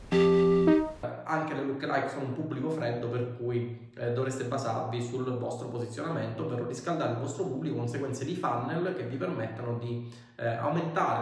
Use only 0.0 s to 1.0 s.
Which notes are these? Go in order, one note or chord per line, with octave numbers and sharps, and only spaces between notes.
F2 G4
D#4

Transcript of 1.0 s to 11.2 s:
anche le lookalike sono un pubblico freddo per cui eh, dovreste basarvi sul vostro posizionamento per riscaldare il vostro pubblico con sequenze di funnel che vi permettano di eh, aumentare